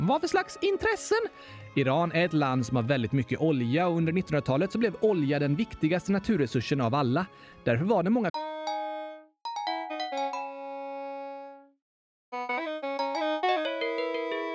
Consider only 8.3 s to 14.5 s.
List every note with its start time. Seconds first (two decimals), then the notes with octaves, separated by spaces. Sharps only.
8.34 D#4 A#5
8.67 G#5
9.45 A#5
9.56 G#5
9.67 E4 F#5
9.90 D#4
10.00 F#5
10.12 C#4
10.17 G#5
10.33 C#4 B5
12.32 B3
12.49 B3
12.59 E4
12.66 D#4
12.82 C#4
12.99 C#4 A#5
13.15 E4 G#5
13.20 D#4
13.43 F#4
13.49 D#5
13.57 D#4
13.65 E4 C#5
13.81 A#4
13.98 B4
14.15 A#4
14.32 G#4